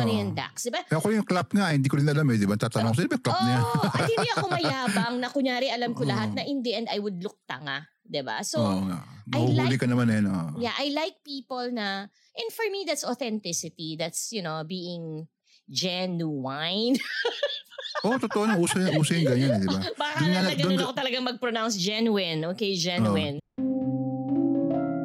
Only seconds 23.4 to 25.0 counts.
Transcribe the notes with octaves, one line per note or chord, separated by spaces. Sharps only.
G#3 C4
C#4
C3 C4
C3
C#4
A#3 E4
C#5
E3
E5
F5
E3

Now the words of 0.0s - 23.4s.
ano Oo. yung dax. Di ba? Kaya ako yung clap nga, eh, hindi ko rin alam eh, di ba? Tatanong ko, sino ba clap niya? Oh, at hindi ako mayabang na kunyari alam ko lahat na in the end I would look tanga. 'di ba? So, Oo nga. I like- ka naman eh, no? yeah, I like people na, and for me, that's authenticity. That's, you know, being genuine. Oo, oh, totoo na. Uso, uso yung ganyan, eh, di ba? Baka Doon nga- na ganun ako talagang mag-pronounce genuine. Okay, genuine.